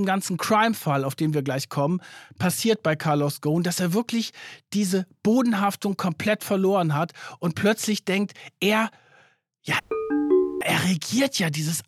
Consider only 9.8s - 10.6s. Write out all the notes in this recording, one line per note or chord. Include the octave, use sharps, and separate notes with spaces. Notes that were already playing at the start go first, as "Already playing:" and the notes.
A4
D4
F#4